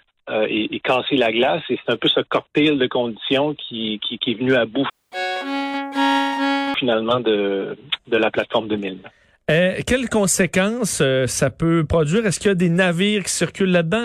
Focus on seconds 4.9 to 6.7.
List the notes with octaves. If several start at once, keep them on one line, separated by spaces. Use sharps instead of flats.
F#4 C#5
C#4
C#4 A#5
C#4